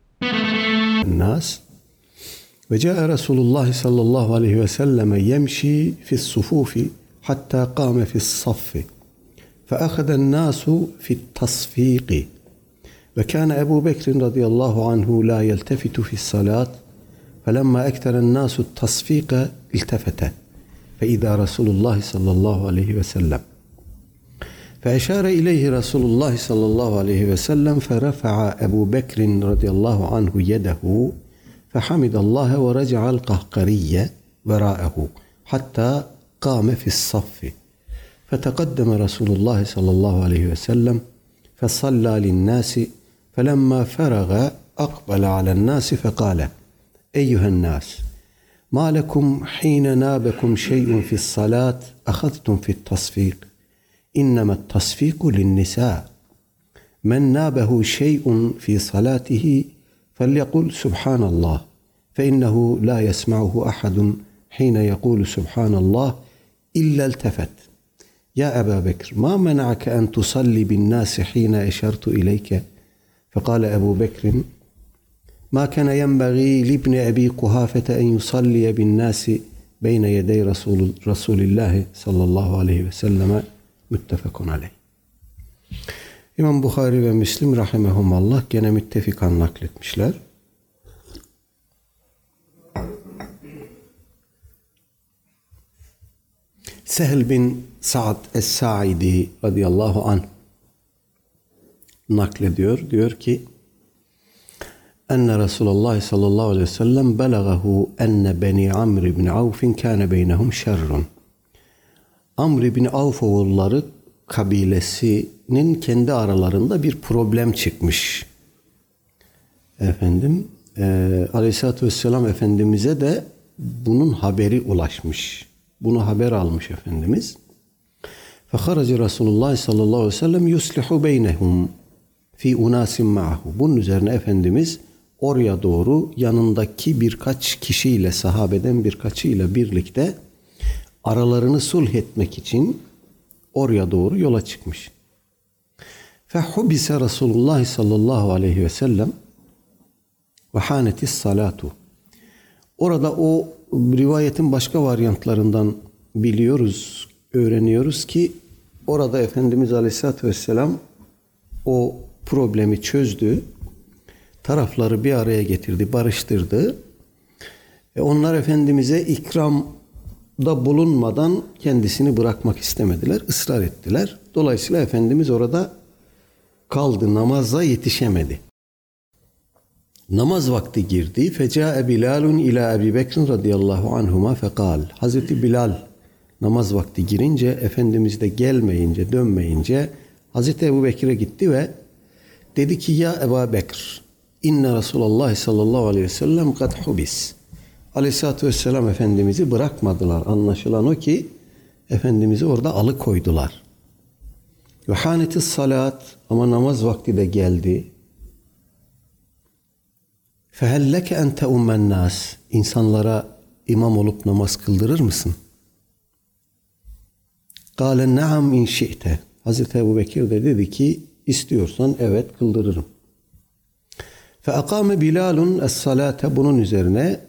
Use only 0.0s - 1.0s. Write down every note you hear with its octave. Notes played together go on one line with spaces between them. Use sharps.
B3
A3
A3
A3